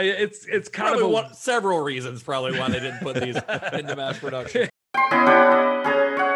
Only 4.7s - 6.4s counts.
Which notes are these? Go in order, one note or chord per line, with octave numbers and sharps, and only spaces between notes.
G5 C6
B3 C#4 E4 D#5
D4 E4 G4 F#5
D#5
C#4 G#4 A#5
C#5 F#5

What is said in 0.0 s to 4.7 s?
it's it's kind Probably of a one, several reasons probably why they didn't put these into mass production.